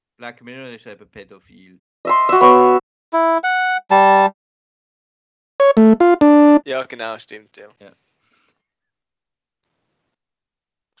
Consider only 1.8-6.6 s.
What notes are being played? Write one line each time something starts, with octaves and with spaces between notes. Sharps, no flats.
D#5 E5 C6
F#4 E5
B3 C#5
E4
F#5
G3 A5
C#5
A3
F4
D4